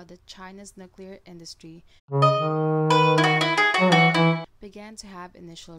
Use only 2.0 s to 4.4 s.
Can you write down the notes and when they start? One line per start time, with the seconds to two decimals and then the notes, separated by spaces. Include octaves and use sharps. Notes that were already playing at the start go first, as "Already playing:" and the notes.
2.11 C#3
2.22 D#5
2.34 D#3
2.90 B4
3.18 E4
3.24 F#4
3.41 E4
3.58 G#4
3.74 F#4
3.80 F#3
3.92 E3 F#4
4.14 E3 E4